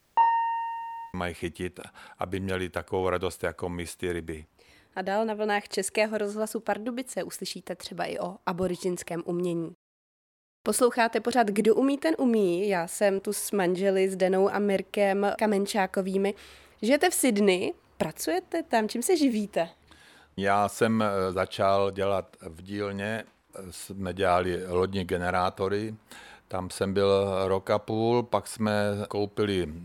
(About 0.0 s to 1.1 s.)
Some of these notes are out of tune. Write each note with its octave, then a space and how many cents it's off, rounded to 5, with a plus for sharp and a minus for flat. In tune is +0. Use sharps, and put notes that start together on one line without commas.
A#5 -20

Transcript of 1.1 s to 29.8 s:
mají chytit, aby měli takovou radost jako my z ty ryby. A dál na vlnách Českého rozhlasu Pardubice uslyšíte třeba i o aboriginském umění. Posloucháte pořád Kdo umí, ten umí. Já jsem tu s manželi, s Denou a Mirkem Kamenčákovými. Žijete v Sydney, pracujete tam, čím se živíte? Já jsem eh, začal dělat v dílně, jsme dělali lodní generátory, tam jsem byl rok a půl, pak jsme koupili